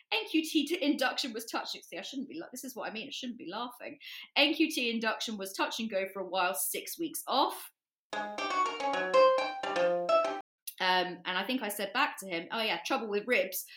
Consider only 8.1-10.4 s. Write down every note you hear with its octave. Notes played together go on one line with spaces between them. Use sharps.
G#3
G4
F#4
A#4
C#4
F#3
C5
G5
G3
F3
E5
G4